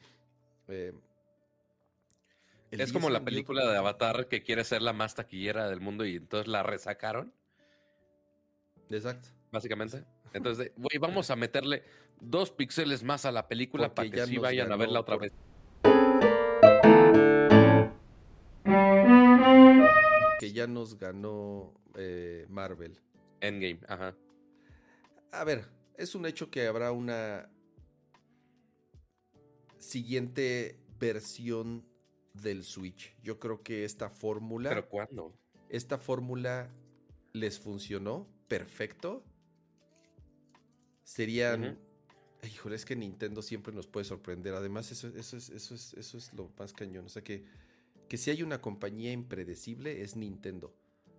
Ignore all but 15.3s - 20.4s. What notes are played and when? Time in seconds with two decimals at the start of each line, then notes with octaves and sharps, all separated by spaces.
15.84 C4 C#4 G#4 A4 B4
16.21 A#3 B4 D5
16.63 C5 D5 E5
16.83 D3 E3 A3 B3 D#4 F4
17.14 D3
17.50 F2 A2 C#4 D5
18.67 G3
19.06 B3
19.39 C4
19.83 D#5